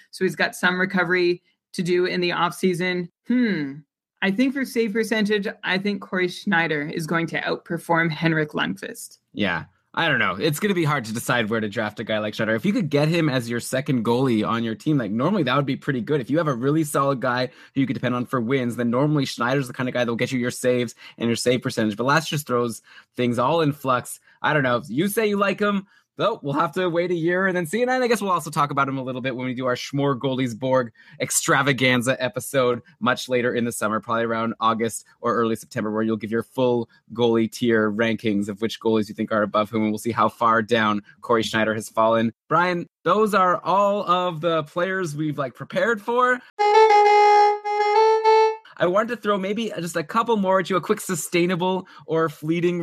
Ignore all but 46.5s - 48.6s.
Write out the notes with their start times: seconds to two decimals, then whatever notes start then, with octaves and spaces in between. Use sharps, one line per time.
46.60 G#4
46.74 A4
46.90 G#4
47.05 G#4
47.65 G#4
47.80 G#4
47.95 A4
48.25 A4